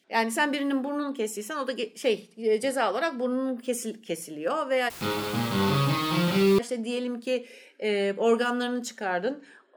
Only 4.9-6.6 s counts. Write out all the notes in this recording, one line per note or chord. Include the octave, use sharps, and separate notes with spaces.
G#2
G#2
A#2
G2
C#3
D#3
F3
F3
G3